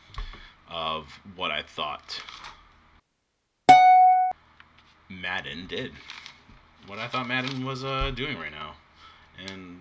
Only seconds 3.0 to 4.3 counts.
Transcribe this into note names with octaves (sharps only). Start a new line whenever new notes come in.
F#5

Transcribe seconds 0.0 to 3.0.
of what I thought